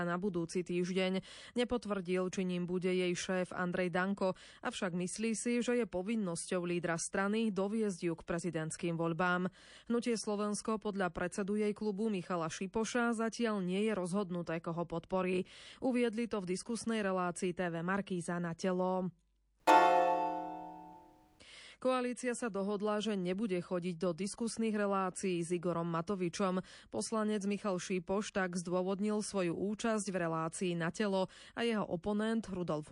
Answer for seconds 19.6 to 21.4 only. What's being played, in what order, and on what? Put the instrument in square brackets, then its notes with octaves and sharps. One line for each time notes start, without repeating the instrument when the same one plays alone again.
[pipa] F3 D#4 F#4 A4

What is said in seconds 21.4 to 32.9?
Koalícia sa dohodla, že nebude chodiť do diskusných relácií s Igorom Matovičom. Poslanec Michal Šípoš tak zdôvodnil svoju účasť v relácii na telo a jeho oponent Rudolf